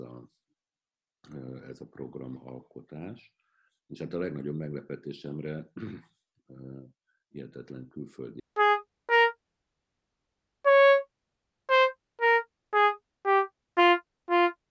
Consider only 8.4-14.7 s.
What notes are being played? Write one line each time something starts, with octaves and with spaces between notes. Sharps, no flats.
G#4
A#4
C#5
C5
A#4
G#4
G4
F4
F4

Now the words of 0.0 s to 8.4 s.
a, ez a program alkotás. És hát a legnagyobb meglepetésemre hihetetlen külföldi